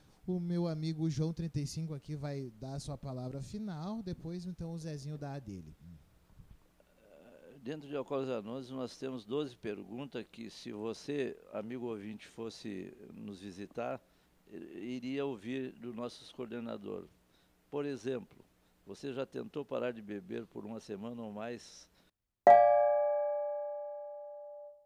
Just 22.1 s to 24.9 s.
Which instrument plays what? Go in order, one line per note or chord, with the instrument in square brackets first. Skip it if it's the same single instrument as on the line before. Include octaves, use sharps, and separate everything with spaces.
[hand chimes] D5 G#5 [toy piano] F5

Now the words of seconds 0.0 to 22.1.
o meu amigo João 35 aqui vai dar a sua palavra final, depois então o Zezinho dá a dele. Dentro de Alcoólicos Anônimos nós temos 12 perguntas que se você, amigo ouvinte, fosse nos visitar, iria ouvir do nosso coordenador. Por exemplo, você já tentou parar de beber por uma semana ou mais,